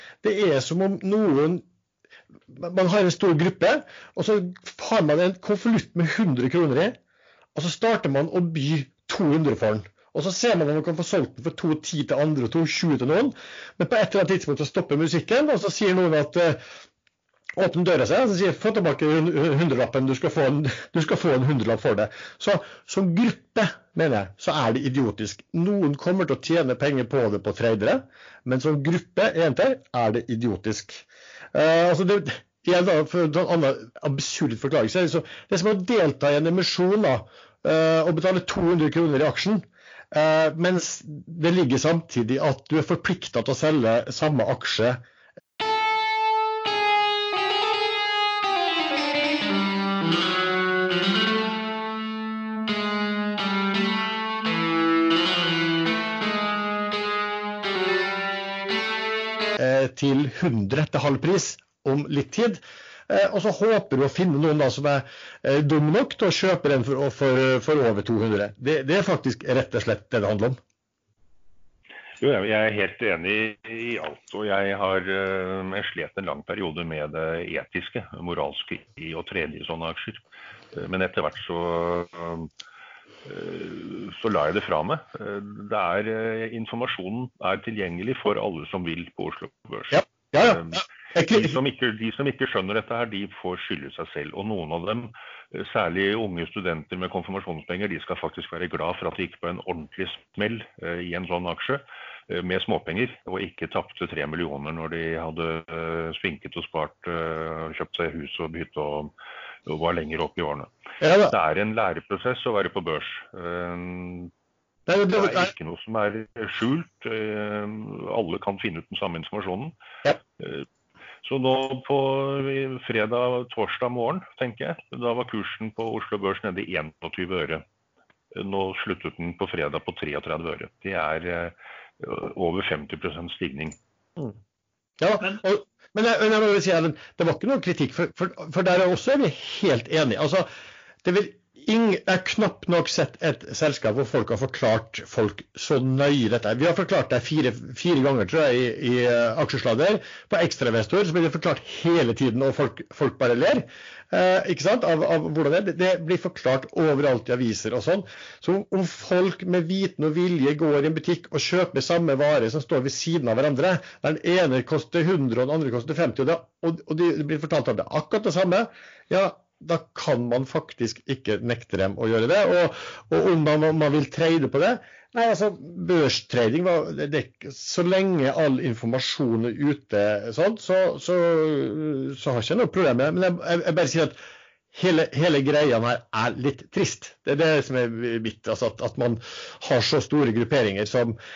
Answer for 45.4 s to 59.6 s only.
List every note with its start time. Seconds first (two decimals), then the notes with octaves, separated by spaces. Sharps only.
45.61 A4
46.67 G#4
47.33 F#4
47.38 G4
47.50 G#4
47.62 A4
47.74 G#4
48.44 G4
48.56 F4
48.68 E4
48.80 D#4
48.91 C#4
48.97 D4
49.15 D4
49.24 D#4
49.33 D4
49.42 G#3
49.50 G3
50.02 E3
50.12 F3
50.21 F#3
50.92 F3
51.04 G3
51.15 A3
51.27 A3
52.69 G#3
53.39 G3
53.75 A3
54.46 E3
55.11 E3
55.16 F3
55.26 F#3
55.34 F3
55.43 E3
55.87 A3
56.22 G#3
56.93 G#3
57.65 G3
57.76 F#3
57.88 G3
58.70 A3
59.41 G#3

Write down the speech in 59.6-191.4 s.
til 100 til halv pris om litt tid. Eh, og så håper du å finne noen da som er eh, dum nok til å kjøpe den for, for, for over 200. Det, det, er faktisk rett og slett det det handler om. Jo, jeg er helt enig i alt. Og jeg har jeg slet en lang periode med det etiske, moralske i å trene i sånne aksjer. Men etter hvert så Eh, så la jeg det fra meg. Eh, det er, eh, informasjonen er tilgjengelig for alle som vil på Oslo Børs. Ja. Ja, ja. De som, ikke, de som ikke skjønner dette, her, de får skylde seg selv. Og noen av dem, eh, særlig unge studenter med konfirmasjonspenger, de skal faktisk være glad for at de gikk på en ordentlig smell eh, i en sånn aksje eh, med småpenger, og ikke tapte tre millioner når de hadde eh, svinket og spart, eh, kjøpt seg hus og hytte og, og, var lenger opp i årene. Ja, det er en læreprosess å være på børs. Eh, det er ikke noe som er skjult. Alle kan finne ut den samme informasjonen. Ja. Så nå på fredag, torsdag morgen, tenker jeg, da var kursen på Oslo Børs nede i 21 øre. Nå sluttet den på fredag på 33 øre. Det er uh, over 50% stigning. Mm. Ja, og, men, jeg, men jeg må si, det var ikke noe kritikk, for, for, for der er også er vi helt enige. Altså, det vil jeg har knapt nok sett et selskap hvor folk har forklart folk så nøye dette. Vi har forklart det fire, fire ganger tror jeg, i, i uh, aksjesladder. På ekstrainvestor så blir det forklart hele tiden, og folk, folk bare ler. Uh, ikke sant? Av, av, hvordan det, det blir forklart overalt i aviser og sånn. Så om folk med viten og vilje går i en butikk og kjøper samme vare som står ved siden av hverandre, den ene koster 100 og den andre koster 50, og det, og, og de blir fortalt at det akkurat det samme, ja da kan man faktisk ikke nekte dem å gjøre det. Og, og om man, man, vil trade på det Nei, altså, børstrading det, det, Så lenge all informasjon er ute, sånn, så, så, så, har jeg ikke noe problem med det. Men jeg, jeg, jeg bare sier at hele, hele, greia her er litt trist. Det er det som er mitt. Altså at, at, man har så store grupperinger som